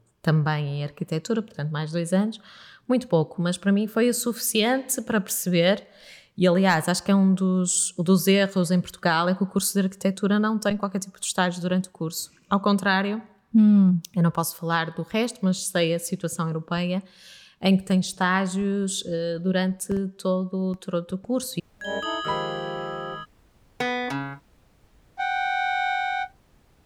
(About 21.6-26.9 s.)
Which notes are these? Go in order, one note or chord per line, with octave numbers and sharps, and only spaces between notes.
F#2 G3 G#3 G#6 G7
D#4 E4 A4 D#6 F#7
D#3 F3 G#3 G4 B5 E6
B3
C#3
F#5 G5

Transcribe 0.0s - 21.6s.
também em arquitetura, portanto, mais dois anos muito pouco, mas para mim foi o suficiente para perceber. E aliás, acho que é um dos, dos erros em Portugal é que o curso de arquitetura não tem qualquer tipo de estágio durante o curso. Ao contrário, hum. eu não posso falar do resto, mas sei a situação europeia em que tem estágios uh, durante todo, todo o curso.